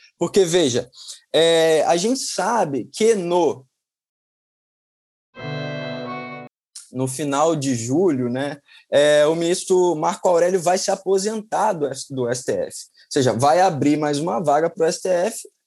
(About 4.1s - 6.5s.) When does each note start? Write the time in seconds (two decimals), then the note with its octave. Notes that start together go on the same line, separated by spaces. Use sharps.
5.36 B2 D3 C5 E5
6.06 F#4 C#6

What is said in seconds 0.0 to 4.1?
porque veja, é, a gente sabe que no